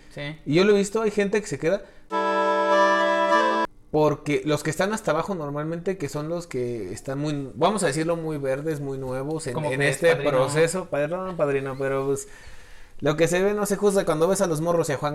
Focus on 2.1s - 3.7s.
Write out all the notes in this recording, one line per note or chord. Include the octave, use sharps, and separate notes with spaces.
G3 E4 A4
D5
E5
A3 E4 D5
C5
G4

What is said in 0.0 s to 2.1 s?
Sí. Y yo lo he visto, hay gente que se queda